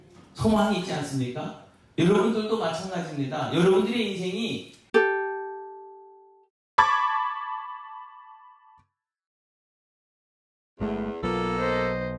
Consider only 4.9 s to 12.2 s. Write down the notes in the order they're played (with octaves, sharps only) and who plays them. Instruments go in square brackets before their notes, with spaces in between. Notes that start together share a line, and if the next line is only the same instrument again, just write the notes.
[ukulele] G4 A4
[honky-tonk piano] A5 B5 C#6 D6 G#6 A6
[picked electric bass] G1 G#3 A3 [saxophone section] E2
[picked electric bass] B1 F#3 B3 [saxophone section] A#3 A4 [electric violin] F4
[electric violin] C5 D#5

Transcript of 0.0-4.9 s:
소망이 있지 않습니까? 여러분들도 마찬가지입니다. 여러분들의 인생이